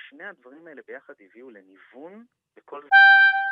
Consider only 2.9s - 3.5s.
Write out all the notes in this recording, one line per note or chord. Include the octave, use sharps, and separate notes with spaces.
G5